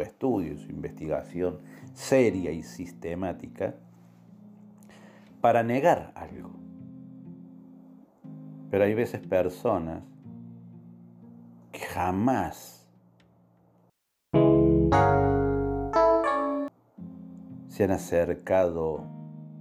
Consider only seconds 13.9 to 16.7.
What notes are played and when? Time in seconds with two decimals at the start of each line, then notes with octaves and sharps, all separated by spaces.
14.33 C#2 E3 G#3
14.91 G1 C#4 G#4 A#4 F5 F#5
15.93 E4 A4
16.24 C#4 C#5 D5